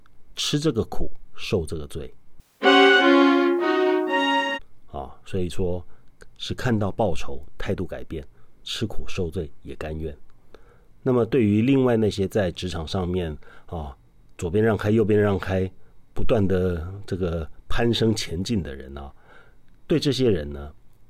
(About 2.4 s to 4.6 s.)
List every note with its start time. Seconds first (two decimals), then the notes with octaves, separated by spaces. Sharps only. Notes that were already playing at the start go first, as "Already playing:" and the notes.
2.63 C#4 G4 C5 F#5
2.99 C#4 F4
3.59 D#4 F#4
4.08 C#4 A#5